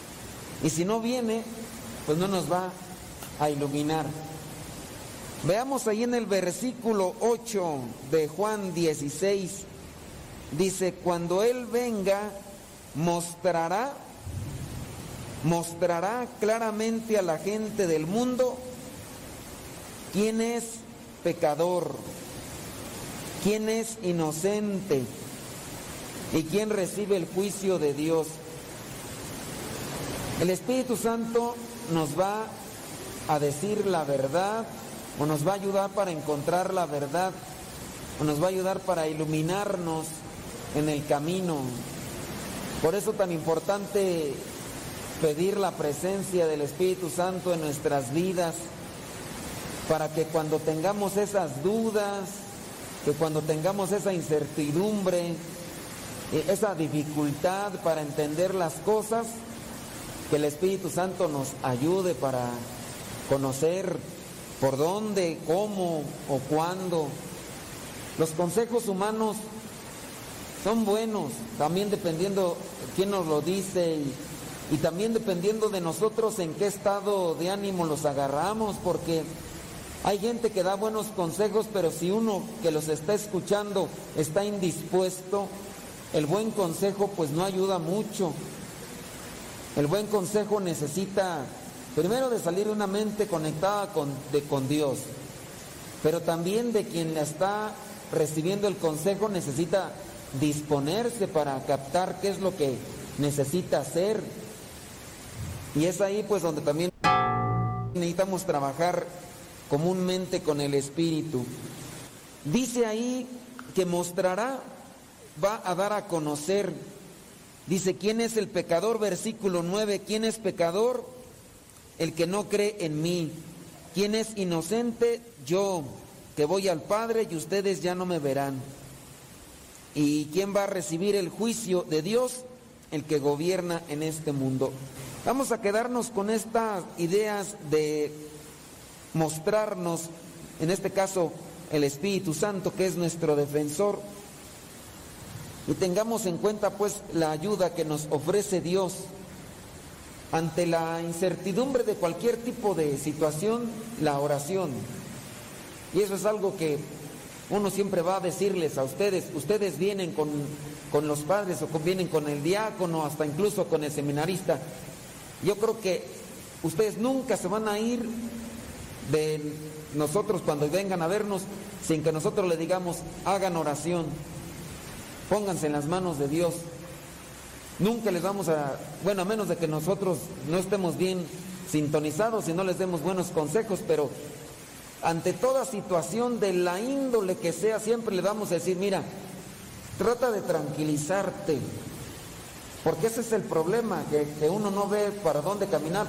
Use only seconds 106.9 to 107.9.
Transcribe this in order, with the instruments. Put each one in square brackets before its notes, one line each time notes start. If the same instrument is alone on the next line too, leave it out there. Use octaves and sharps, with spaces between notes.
[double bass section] A#1 [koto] C3 A4 G#5 [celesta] F#5 D6 B6